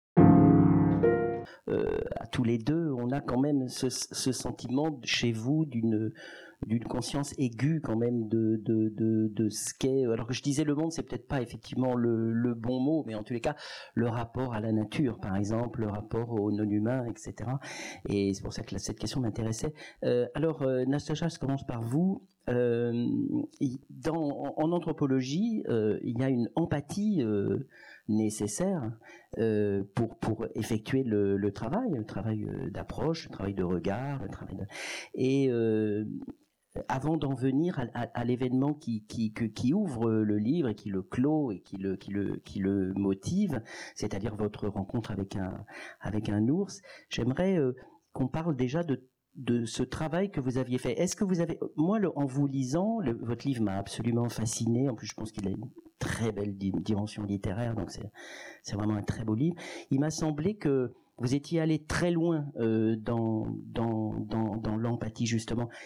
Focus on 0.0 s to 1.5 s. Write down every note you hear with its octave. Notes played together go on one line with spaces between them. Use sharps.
C#2 G#2 D#3 F3 A3
F4 A#4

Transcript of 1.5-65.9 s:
euh à tous les deux, on a quand même ce, ce sentiment chez vous d'une d'une conscience aiguë quand même de de de, de ce qu'est. Alors que je disais le monde, c'est peut-être pas effectivement le, le bon mot, mais en tous les cas le rapport à la nature, par exemple, le rapport aux non-humains, etc. Et c'est pour ça que cette question m'intéressait. Euh, alors, euh, Nastasia, je commence par vous. Euh, dans, en anthropologie, euh, il y a une empathie euh, nécessaire euh, pour pour effectuer le, le travail, le travail d'approche, le travail de regard, le travail de... et avant d'en venir à, l'événement qui, ouvre le livre et qui le clôt et qui le, motive, c'est-à-dire votre rencontre avec un, ours, j'aimerais qu'on parle déjà de ce travail que vous aviez fait. Est-ce que vous avez, moi, en vous lisant, votre livre m'a absolument fasciné. En plus, je pense qu'il a une très belle dimension littéraire, donc c'est vraiment un très beau livre. Il m'a semblé que vous étiez allé très loin euh, dans dans dans, l'empathie justement,